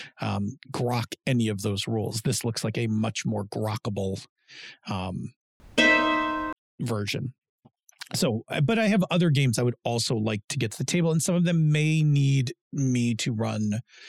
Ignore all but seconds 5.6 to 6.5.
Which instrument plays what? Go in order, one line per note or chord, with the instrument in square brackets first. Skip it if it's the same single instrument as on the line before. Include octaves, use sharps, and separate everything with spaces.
[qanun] D#4 C5 E5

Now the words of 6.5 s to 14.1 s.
version. So, uh, but I have other games I would also like to get to the table, and some of them may need me to run